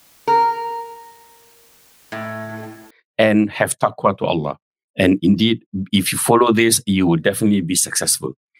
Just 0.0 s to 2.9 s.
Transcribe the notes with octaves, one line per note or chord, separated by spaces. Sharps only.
A#4
A2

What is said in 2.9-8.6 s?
and have taqwa to Allah. And indeed, if you follow this, you will definitely be successful.